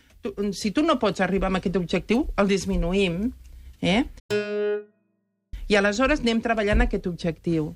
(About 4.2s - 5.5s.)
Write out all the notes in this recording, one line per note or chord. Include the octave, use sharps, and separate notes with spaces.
G#3